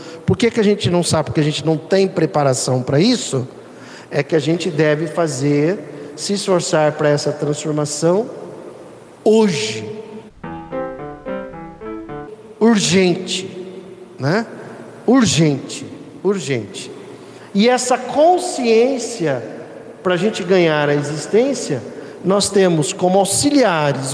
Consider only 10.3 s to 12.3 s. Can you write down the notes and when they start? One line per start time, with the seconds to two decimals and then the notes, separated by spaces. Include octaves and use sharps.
10.44 E2
10.71 E3 C4 G4
10.99 D3
11.26 G3 C4
11.53 E3
11.81 A3 E4
12.09 D3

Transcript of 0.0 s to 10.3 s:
por que, que a gente não sabe? Porque a gente não tem preparação para isso, é que a gente deve fazer, se esforçar para essa transformação hoje,